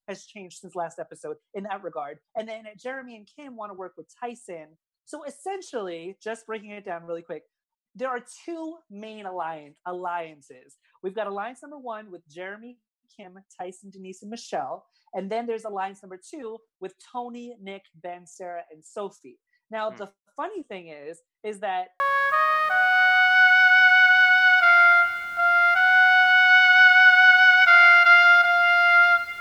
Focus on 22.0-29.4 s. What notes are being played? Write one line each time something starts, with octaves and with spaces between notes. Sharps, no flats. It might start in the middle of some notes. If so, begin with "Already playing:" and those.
Already playing: C#5
D#5
F#5
F5
F5
F#5
F5
F5
F5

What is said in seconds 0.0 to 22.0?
has changed since last episode in that regard. And then Jeremy and Kim want to work with Tyson. So essentially, just breaking it down really quick, there are two main alliance alliances. We've got alliance number one with Jeremy, Kim, Tyson, Denise, and Michelle, and then there's alliance number two with Tony, Nick, Ben, Sarah, and Sophie. Now, Hmm. the funny thing is, is that